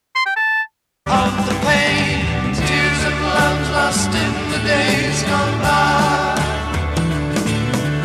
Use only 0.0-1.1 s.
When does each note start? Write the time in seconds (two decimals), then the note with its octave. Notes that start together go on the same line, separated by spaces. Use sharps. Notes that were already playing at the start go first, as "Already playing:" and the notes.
0.16 C6
0.26 G5
0.37 A5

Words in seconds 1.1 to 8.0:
of the pain, tears of love lost in the days gone by.